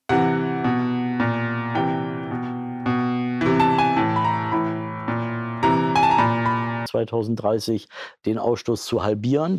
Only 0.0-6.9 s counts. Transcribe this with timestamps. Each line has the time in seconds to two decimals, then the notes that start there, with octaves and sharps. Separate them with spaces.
0.09 C3 E3 F#5
0.64 B2
1.20 A#2
1.75 C3 E3 G5
2.31 B2
2.86 B2
3.41 C3 E3
3.60 A5
3.78 G#5
3.96 A2 E3 A5
4.16 B5
4.25 A#5
4.52 A2 E3 B5
5.08 A#2
5.63 C3 E3 A#5
5.96 G#5
6.03 A5
6.11 A#5
6.18 A#2 B5
6.46 B5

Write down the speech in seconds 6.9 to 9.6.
2030 den Ausstoß zu halbieren.